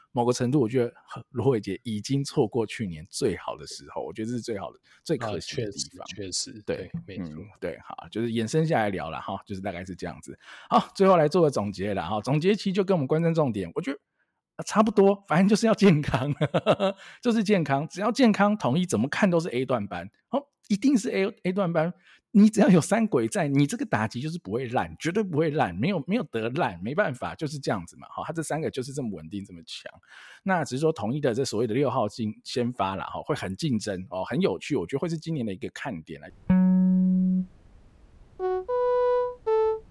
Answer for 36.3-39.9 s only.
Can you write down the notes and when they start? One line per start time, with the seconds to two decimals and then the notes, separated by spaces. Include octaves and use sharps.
36.50 F#3
38.39 F#4
38.69 B4
39.47 A4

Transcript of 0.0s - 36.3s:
某个程度，我觉得罗伟杰已经错过去年最好的时候，我觉得这是最好的、最可惜的地方。确实，确实对，对，没错、嗯，对，好，就是延伸下来聊了哈，就是大概是这样子。好，最后来做个总结了哈，总结期就跟我们关键重点，我觉得。差不多，反正就是要健康，就是健康。只要健康，统一怎么看都是 A 段班，哦，一定是 A A 段班。你只要有三鬼在，你这个打击就是不会烂，绝对不会烂，没有没有得烂，没办法，就是这样子嘛。哈，他这三个就是这么稳定，这么强。那只是说统一的这所谓的六号进先发了哈，会很竞争哦，很有趣，我觉得会是今年的一个看点了。